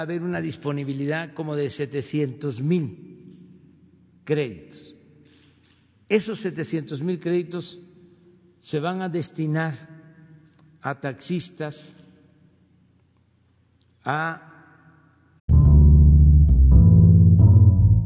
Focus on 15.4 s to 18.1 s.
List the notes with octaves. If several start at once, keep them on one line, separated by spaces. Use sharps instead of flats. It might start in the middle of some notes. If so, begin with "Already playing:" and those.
D#1 D3
F1 D2
C2
F#2 A2 E3
F#2 A2 F#3
A1